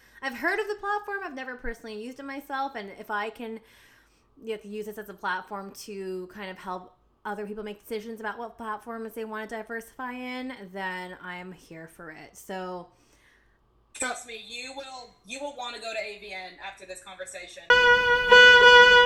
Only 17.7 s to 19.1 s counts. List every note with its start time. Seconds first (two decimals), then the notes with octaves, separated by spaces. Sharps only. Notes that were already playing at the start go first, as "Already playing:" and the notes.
Already playing: B4
18.30 B4
18.64 B4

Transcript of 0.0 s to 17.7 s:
I've heard of the platform. I've never personally used it myself. And if I can you use this as a platform to kind of help other people make decisions about what platforms they want to diversify in, then I'm here for it. So trust me, you will you will want to go to AVN after this conversation.